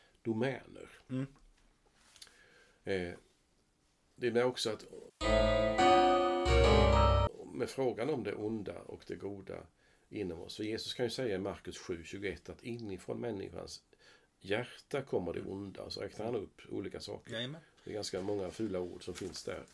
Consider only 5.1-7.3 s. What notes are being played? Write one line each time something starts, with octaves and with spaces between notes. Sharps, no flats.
G#1 A2 D#4 C5 B6
C4 D4 F4 C#5 D#5 F#5 D#6
C2 G2 A#2 F#4 A#4 C#5
C#3 G#3 G4 A4 D5 D6
D#5 A#5 E6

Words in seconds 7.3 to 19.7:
med frågan om det onda och det goda inom oss. För Jesus kan ju säga i Markus 7.21 att inifrån människans hjärta kommer det onda. Och så räknar han upp olika saker. Jajamän. Det är ganska många fula ord som finns där.